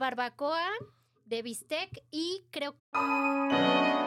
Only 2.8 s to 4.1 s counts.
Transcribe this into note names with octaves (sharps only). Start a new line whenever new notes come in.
C#4 A5 B5 D#6 D#7
F#3 A3 B3 D4 F#4 D#5 F#7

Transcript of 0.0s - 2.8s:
barbacoa, de bistec y creo